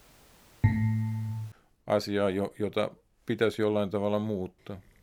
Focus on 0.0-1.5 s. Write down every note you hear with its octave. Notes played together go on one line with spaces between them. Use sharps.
A2